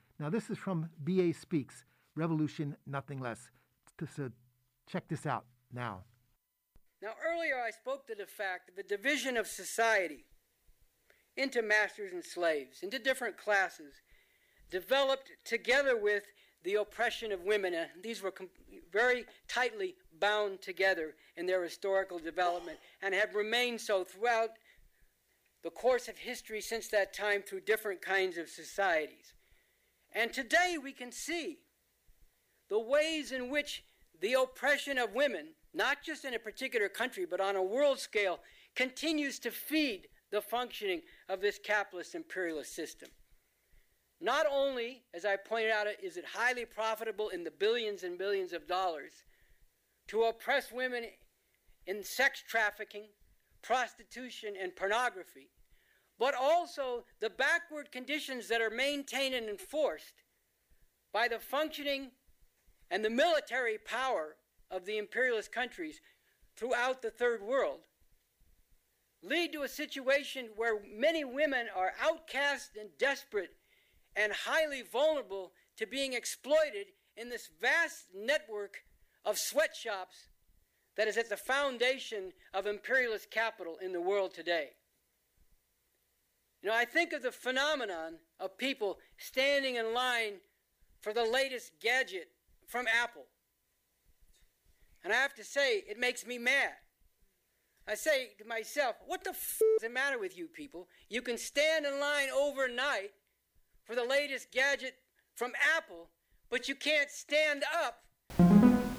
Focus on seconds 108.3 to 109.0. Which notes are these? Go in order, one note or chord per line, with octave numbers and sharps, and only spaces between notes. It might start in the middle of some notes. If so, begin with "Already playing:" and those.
F3
G#3
B3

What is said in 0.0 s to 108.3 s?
Now, this is from BA Speaks, Revolution, Nothing Less. So Check this out now. Now, earlier I spoke to the fact of the division of society into masters and slaves, into different classes, developed together with the oppression of women. And these were com- very tightly bound together in their historical development and have remained so throughout the course of history since that time through different kinds of societies. And today we can see the ways in which the oppression of women, not just in a particular country, but on a world scale, continues to feed the functioning of this capitalist imperialist system. Not only, as I pointed out, is it highly profitable in the billions and billions of dollars to oppress women in sex trafficking, prostitution, and pornography, but also the backward conditions that are maintained and enforced by the functioning and the military power of the imperialist countries throughout the third world lead to a situation where many women are outcast and desperate and highly vulnerable to being exploited in this vast network of sweatshops that is at the foundation of imperialist capital in the world today. You know, I think of the phenomenon of people standing in line for the latest gadget from Apple. And I have to say, it makes me mad. I say to myself, what the f is the matter with you people? You can stand in line overnight for the latest gadget from Apple, but you can't stand up